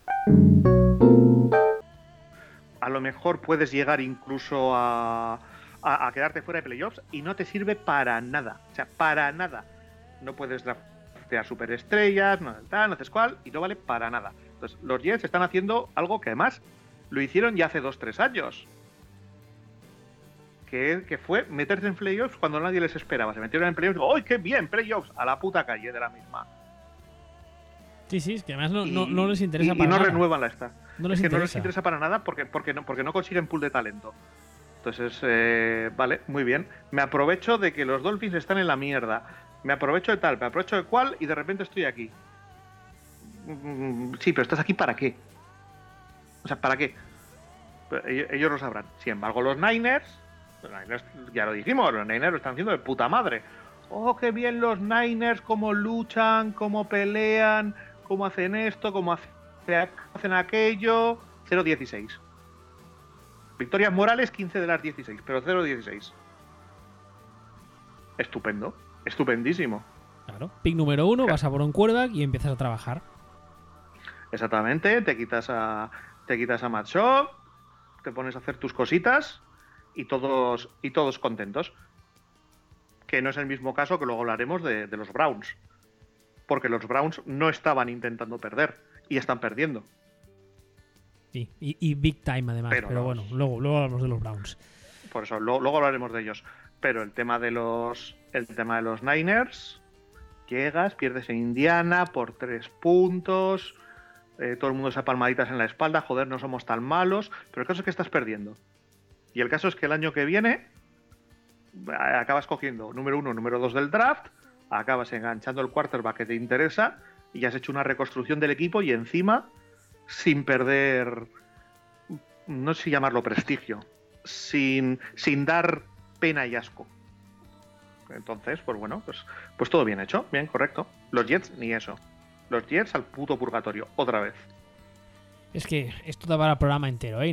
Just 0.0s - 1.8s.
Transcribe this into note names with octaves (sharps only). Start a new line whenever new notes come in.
F#5 G5
F#2 D3 G#3
B1 F#3 C#5
B2 A3 C4 F4 A4 A#4
A4 C#5 D#5 G5